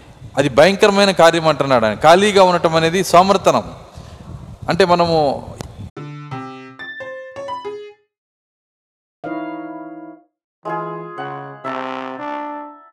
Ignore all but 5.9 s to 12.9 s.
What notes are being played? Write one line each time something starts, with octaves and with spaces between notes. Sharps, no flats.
D3
C3
A6
C5
C#5
B5
G#4
D#4 E4 B4 C#5 D#5 F5
E3 G#3 F4 G#4
C#3 F#5
C3 E5 A5 A#5
D4